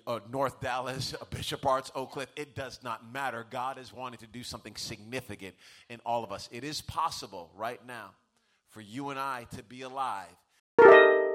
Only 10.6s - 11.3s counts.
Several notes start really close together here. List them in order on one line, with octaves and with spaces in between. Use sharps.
A#4 A4 G4 E5 D#5